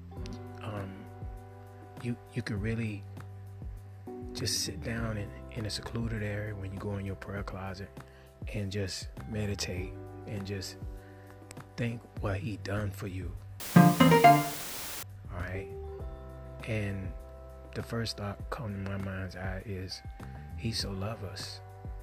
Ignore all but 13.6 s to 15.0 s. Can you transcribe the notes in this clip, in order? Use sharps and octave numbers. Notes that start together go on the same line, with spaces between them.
D3 F3
E2 C4
A#4
D3 F5